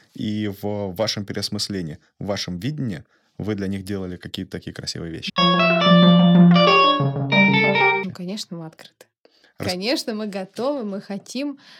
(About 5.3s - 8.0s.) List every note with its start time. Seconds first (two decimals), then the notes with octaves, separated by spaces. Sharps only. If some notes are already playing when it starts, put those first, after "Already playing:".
5.38 F3 C#5
5.54 F3
5.59 E5
5.70 F4
5.81 F3 D5
6.02 F3
6.19 F3
6.35 F3
6.51 F4 D5
6.67 G4 C#5
6.84 D4
7.00 C#3
7.16 C#3
7.32 G3 A#4
7.48 C#3
7.54 A4
7.64 G3
7.75 A#4
7.81 G4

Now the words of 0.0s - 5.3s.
и в вашем переосмыслении, в вашем видении вы для них делали какие-то такие красивые вещи?